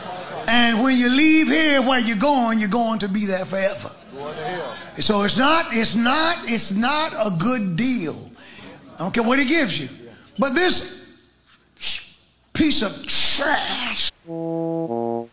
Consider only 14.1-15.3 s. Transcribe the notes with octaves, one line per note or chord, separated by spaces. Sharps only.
E3
A#2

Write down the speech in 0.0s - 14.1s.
And when you leave here where you're going, you're going to be there forever. So it's not, it's not, it's not a good deal. I don't care what he gives you. But this piece of trash